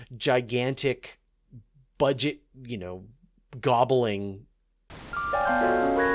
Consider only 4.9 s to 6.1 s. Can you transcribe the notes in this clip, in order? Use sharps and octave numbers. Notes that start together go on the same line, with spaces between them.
D6 F6
C#5 D5 F5 G5 G#5
B3 F5 A5 C6 F6 G6
F4 F#4 A4 C#5 D#5 F5
C#4
A#4 B5 C#6 F#6 G#6 A#6